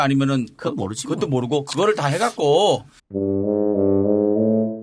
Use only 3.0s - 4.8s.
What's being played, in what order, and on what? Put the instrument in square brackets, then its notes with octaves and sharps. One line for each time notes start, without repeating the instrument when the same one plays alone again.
[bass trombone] G2
G#2
G2
G#2
A2